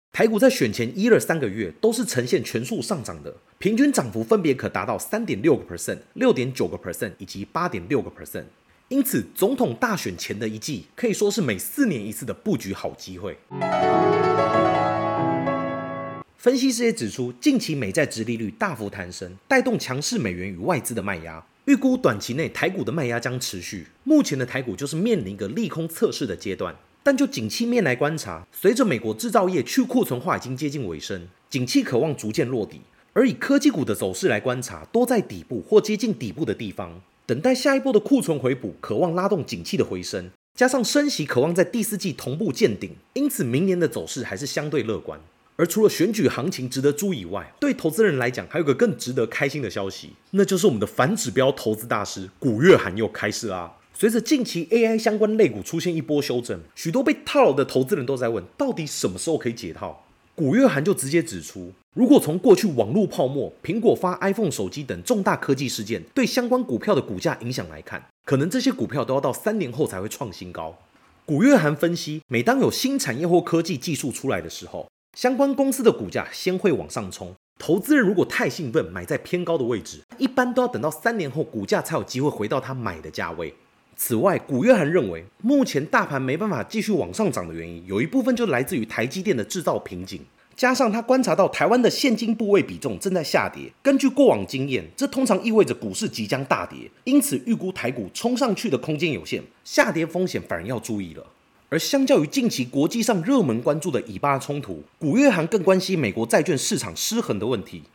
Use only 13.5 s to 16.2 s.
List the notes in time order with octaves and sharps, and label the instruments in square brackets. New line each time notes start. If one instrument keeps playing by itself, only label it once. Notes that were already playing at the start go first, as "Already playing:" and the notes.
Already playing: [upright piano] C#3 F#3 A5
E5 G#5
D#5 F#5
F#4 A4
A2 E3 F#4
G#4
F#4 A4
F#4 A4
C#5 E5
A2 E3 C#5 E5
D#5 F#5
E5 G#5
C3 E3
C#5 E5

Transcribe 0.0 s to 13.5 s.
台股在选前一二三个月都是呈现全数上涨的，平均涨幅分别可达到三点六个 percent、六点九个 percent 以及八点六个 percent。因此，总统大选前的一季可以说是每四年一次的布局好机会。